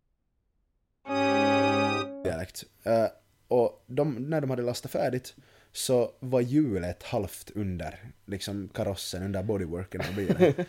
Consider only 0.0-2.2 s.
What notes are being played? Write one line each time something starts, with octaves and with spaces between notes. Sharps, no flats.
G#2 C#4 G4 D#6